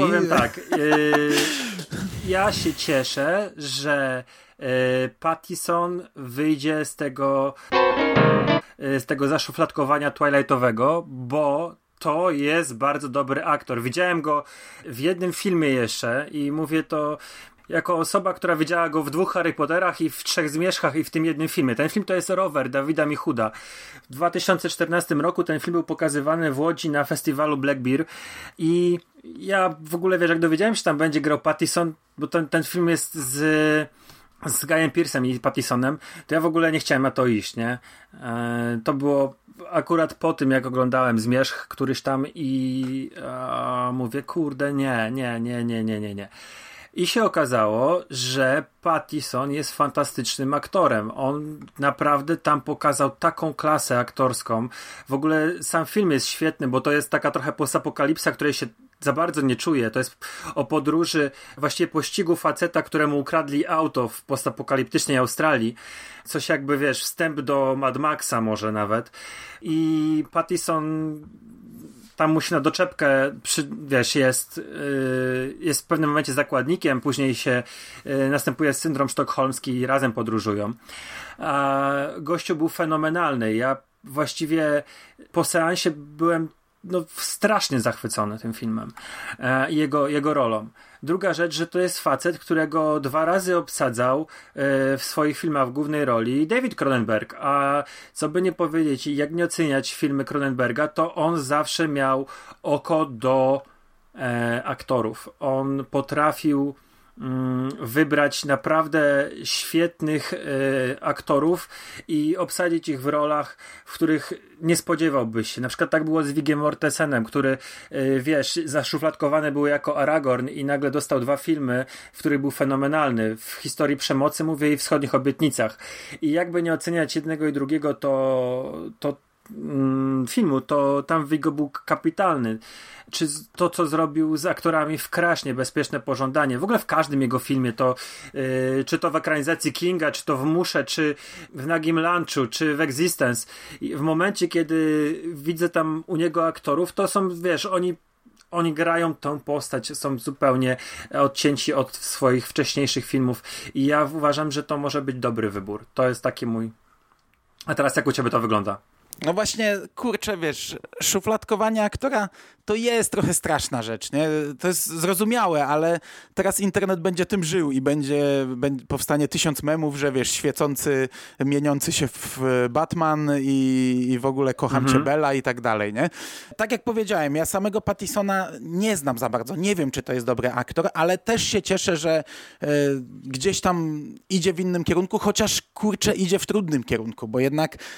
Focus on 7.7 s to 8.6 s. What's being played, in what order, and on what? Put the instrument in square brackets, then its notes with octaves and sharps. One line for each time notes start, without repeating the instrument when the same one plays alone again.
[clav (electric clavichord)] C4 F#4 B4 C5 A5
C#4 D#4 A#4
C3 D#3 G3 G#3 A#3
D4 E4 D5